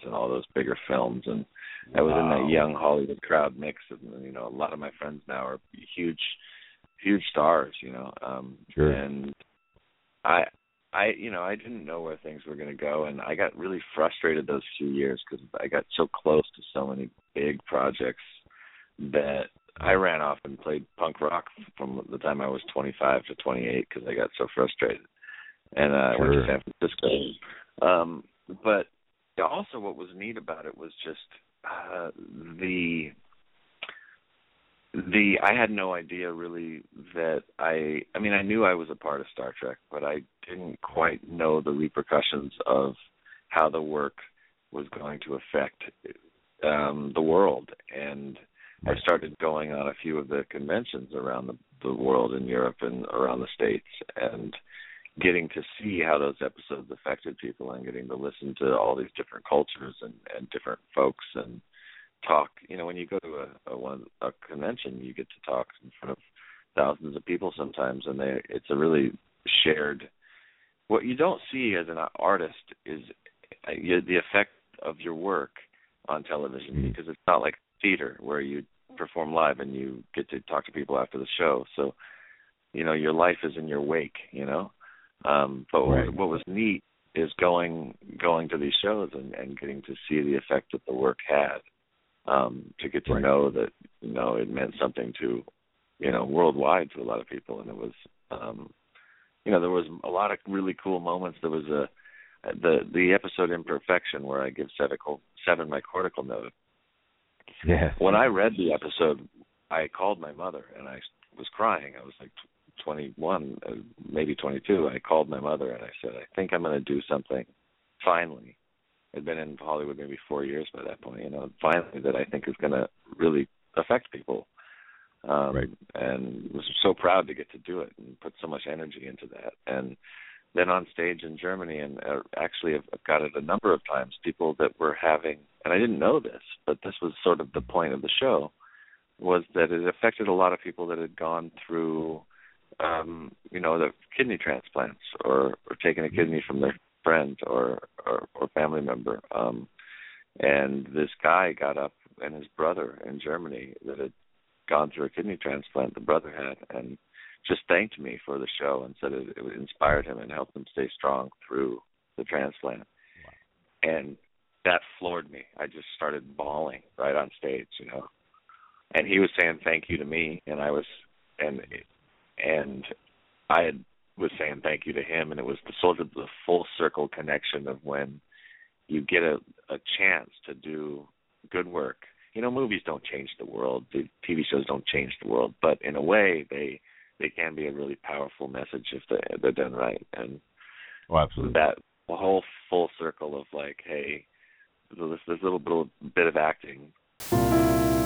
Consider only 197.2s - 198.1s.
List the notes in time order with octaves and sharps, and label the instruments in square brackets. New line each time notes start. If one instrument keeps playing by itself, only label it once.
[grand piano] C2 A#2 F4
E4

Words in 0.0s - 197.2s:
and all those bigger films and i was in that young hollywood crowd mix and you know a lot of my friends now are huge huge stars you know. Um Sure. and i i you know i didn't know where things were going to go and i got really frustrated those few years because i got so close to so many big projects that I ran off and played punk rock from the time I was 25 to 28 because I got so frustrated, and uh, I went to San Francisco. Um, but also, what was neat about it was just uh, the the I had no idea really that I I mean I knew I was a part of Star Trek, but I didn't quite know the repercussions of how the work was going to affect um the world. And I started going on a few of the conventions around the, the world in Europe and around the states, and getting to see how those episodes affected people, and getting to listen to all these different cultures and, and different folks, and talk. You know, when you go to a, a one a convention, you get to talk in front of thousands of people sometimes, and they it's a really shared. What you don't see as an artist is uh, the effect of your work on television because it's not like theater where you perform live and you get to talk to people after the show. So you know your life is in your wake you know um but Right. what, what was neat is going going to these shows and, and getting to see the effect that the work had um to get to Right. know that you know it meant something to you know worldwide to a lot of people and it was um you know there was a lot of really cool moments there was a the the episode imperfection where i give seven seven my cortical node Yes. when I read the episode, I called my mother and I was crying. I was like tw 21, uh, maybe 22. I called my mother and I said, I think I'm going to do something finally. I'd been in Hollywood maybe four years by that point, you know, finally that I think is going to really affect people. Um, Right. And was so proud to get to do it and put so much energy into that. And then on stage in Germany, and uh, actually I've, I've got it a number of times, people that were having, and I didn't know this, but this was sort of the point of the show, was that it affected a lot of people that had gone through, um, you know, the kidney transplants or or taken a kidney from their friend or or, or family member. Um, and this guy got up, and his brother in Germany that had gone through a kidney transplant, the brother had, and just thanked me for the show and said it, it inspired him and helped him stay strong through the transplant. And that floored me. I just started bawling right on stage, you know. And he was saying thank you to me, and I was, and and I had, was saying thank you to him, and it was the sort of the full circle connection of when you get a a chance to do good work. You know, movies don't change the world. The TV shows don't change the world, but in a way, they they can be a really powerful message if they they're done right. And Oh, absolutely. that the whole full circle of like, hey, this this little bit, bit of acting